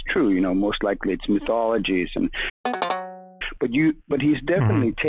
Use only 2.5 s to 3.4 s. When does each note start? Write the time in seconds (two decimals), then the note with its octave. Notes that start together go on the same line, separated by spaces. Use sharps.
2.65 B3
2.73 F#3
2.82 F3
2.90 F#3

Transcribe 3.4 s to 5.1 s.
but you but he's definitely mm-hmm.